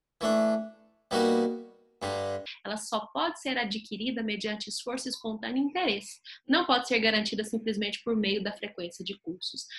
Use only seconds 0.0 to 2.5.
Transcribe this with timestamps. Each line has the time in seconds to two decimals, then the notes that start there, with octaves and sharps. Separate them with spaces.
0.21 E3 A3 D4
1.11 B2 G3 A#3 D#4 F#4
2.02 G2 D3 G3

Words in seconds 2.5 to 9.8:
Ela só pode ser adquirida mediante esforço espontâneo e interesse. Não pode ser garantida simplesmente por meio da frequência de cursos.